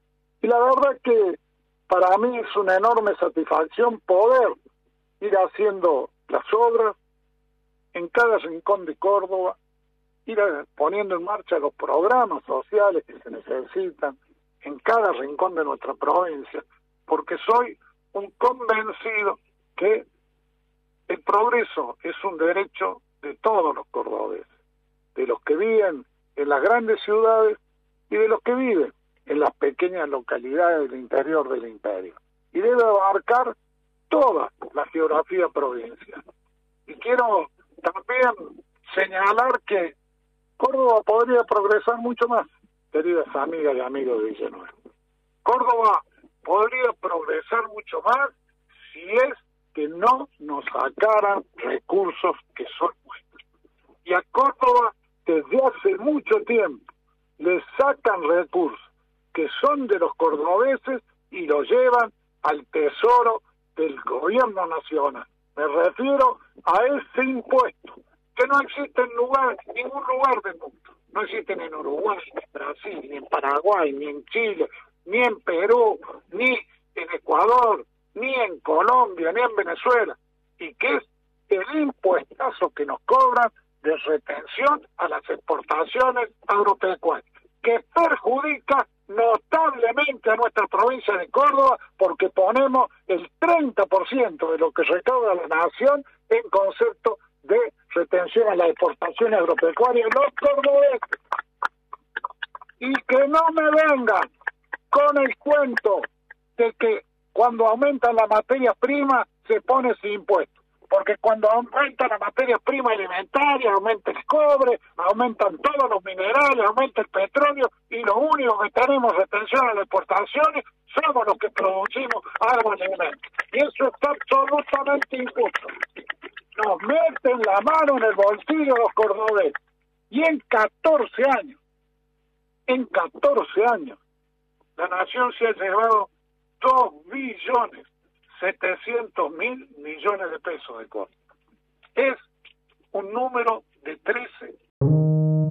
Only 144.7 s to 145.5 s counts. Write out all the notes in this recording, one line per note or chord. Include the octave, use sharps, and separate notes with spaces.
C#3
D#3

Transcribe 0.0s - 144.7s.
Y la verdad que para mí es una enorme satisfacción poder ir haciendo las obras en cada rincón de Córdoba, ir poniendo en marcha los programas sociales que se necesitan en cada rincón de nuestra provincia, porque soy un convencido que el progreso es un derecho de todos los cordobeses, de los que viven en las grandes ciudades y de los que viven en las pequeñas localidades del interior del imperio. Y debe abarcar toda la geografía provincial. Y quiero también señalar que Córdoba podría progresar mucho más, queridas amigas y amigos de Villanueva. Córdoba podría progresar mucho más si es que no nos sacaran recursos que son nuestros. Y a Córdoba desde hace mucho tiempo le sacan recursos que son de los cordobeses y los llevan al tesoro del gobierno nacional. Me refiero a ese impuesto que no existe en lugar, ningún lugar del mundo. No existe en Uruguay, ni en Brasil, ni en Paraguay, ni en Chile, ni en Perú, ni en Ecuador, ni en Colombia, ni en Venezuela. Y que es el impuestazo que nos cobran de retención a las exportaciones agropecuarias, que perjudica notablemente a nuestra provincia de Córdoba porque ponemos el 30% de lo que recauda la nación en concepto de retención a las exportaciones agropecuarias los cordobeses. Y que no me vengan con el cuento de que cuando aumentan la materia prima se pone sin impuesto porque cuando aumenta la materia prima alimentaria, aumenta el cobre, aumentan todos los minerales, aumenta el petróleo, y lo único que tenemos retención a las exportaciones somos los que producimos agroalimentos. Y eso está absolutamente injusto. Nos meten la mano en el bolsillo los cordobeses. Y en 14 años, en 14 años, la nación se ha llevado 2 billones 700 mil millones de pesos de costo. Es un número de 13